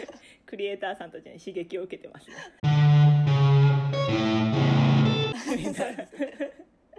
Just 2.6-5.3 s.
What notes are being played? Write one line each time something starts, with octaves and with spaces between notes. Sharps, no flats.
D3
C#3
C#5
A2 E4
A2 C#3
A4